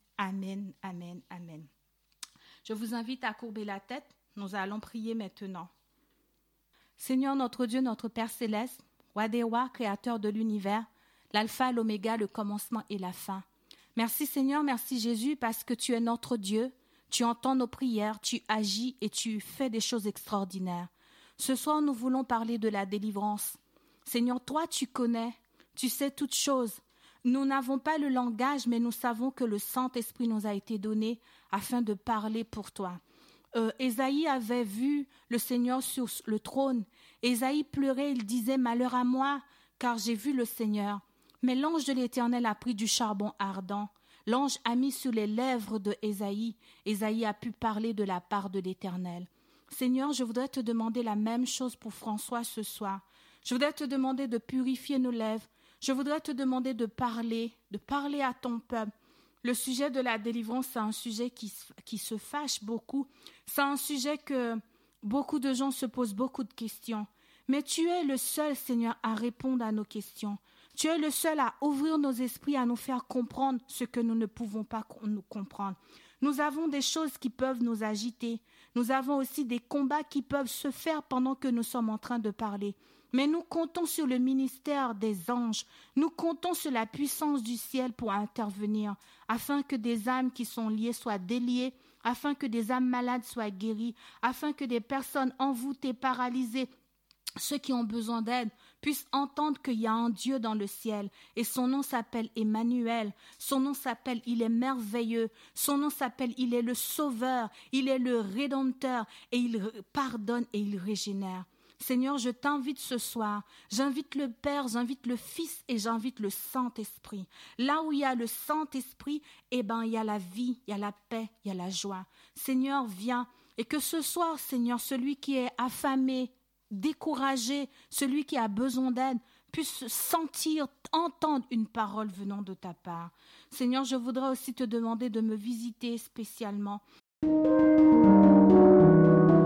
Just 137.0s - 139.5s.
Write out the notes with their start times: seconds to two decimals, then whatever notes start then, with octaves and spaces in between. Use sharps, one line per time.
137.23 D#4
137.45 C5
137.59 D#4
137.78 D#4
137.92 A#3
138.04 G3
138.23 D4
138.50 F#4
138.80 E3
139.04 D#5
139.29 E4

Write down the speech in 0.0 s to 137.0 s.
Amen, amen, amen. Je vous invite à courber la tête. Nous allons prier maintenant. Seigneur notre Dieu, notre Père céleste, roi des rois, créateur de l'univers, l'alpha, l'oméga, le commencement et la fin. Merci Seigneur, merci Jésus, parce que tu es notre Dieu, tu entends nos prières, tu agis et tu fais des choses extraordinaires. Ce soir, nous voulons parler de la délivrance. Seigneur, toi, tu connais, tu sais toutes choses. Nous n'avons pas le langage, mais nous savons que le Saint-Esprit nous a été donné afin de parler pour toi. Euh, Ésaïe avait vu le Seigneur sur le trône. Ésaïe pleurait, il disait Malheur à moi, car j'ai vu le Seigneur. Mais l'ange de l'Éternel a pris du charbon ardent. L'ange a mis sur les lèvres de Ésaïe. Ésaïe a pu parler de la part de l'Éternel. Seigneur, je voudrais te demander la même chose pour François ce soir. Je voudrais te demander de purifier nos lèvres. Je voudrais te demander de parler, de parler à ton peuple. Le sujet de la délivrance, c'est un sujet qui, qui se fâche beaucoup. C'est un sujet que beaucoup de gens se posent beaucoup de questions. Mais tu es le seul, Seigneur, à répondre à nos questions. Tu es le seul à ouvrir nos esprits, à nous faire comprendre ce que nous ne pouvons pas nous comprendre. Nous avons des choses qui peuvent nous agiter. Nous avons aussi des combats qui peuvent se faire pendant que nous sommes en train de parler. Mais nous comptons sur le ministère des anges, nous comptons sur la puissance du ciel pour intervenir, afin que des âmes qui sont liées soient déliées, afin que des âmes malades soient guéries, afin que des personnes envoûtées, paralysées, ceux qui ont besoin d'aide puissent entendre qu'il y a un Dieu dans le ciel et son nom s'appelle Emmanuel, son nom s'appelle il est merveilleux, son nom s'appelle il est le sauveur, il est le rédempteur et il pardonne et il régénère. Seigneur, je t'invite ce soir, j'invite le Père, j'invite le Fils et j'invite le Saint-Esprit. Là où il y a le Saint-Esprit, eh ben, il y a la vie, il y a la paix, il y a la joie. Seigneur, viens. Et que ce soir, Seigneur, celui qui est affamé, décourager celui qui a besoin d'aide, puisse sentir, entendre une parole venant de ta part. Seigneur, je voudrais aussi te demander de me visiter spécialement,